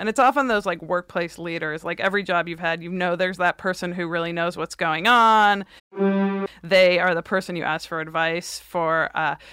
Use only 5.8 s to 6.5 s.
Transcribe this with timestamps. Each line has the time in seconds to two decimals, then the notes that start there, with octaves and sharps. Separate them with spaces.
5.96 G3